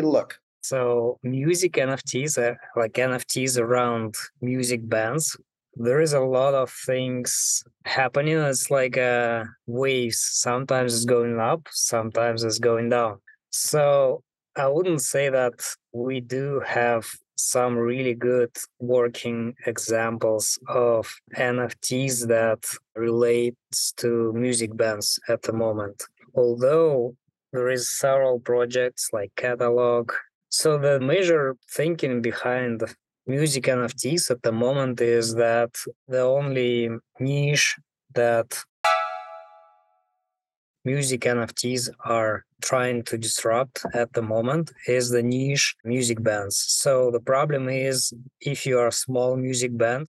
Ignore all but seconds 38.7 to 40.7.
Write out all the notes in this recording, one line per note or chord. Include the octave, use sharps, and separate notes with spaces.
E5 F#5 G#5 D6 E6 F6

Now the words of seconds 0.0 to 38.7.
look? So music NFTs are like NFTs around music bands there is a lot of things happening. It's like uh, waves. Sometimes it's going up, sometimes it's going down. So I wouldn't say that we do have some really good working examples of NFTs that relates to music bands at the moment. Although there is several projects like Catalog. So the major thinking behind music NFTs at the moment is that the only niche that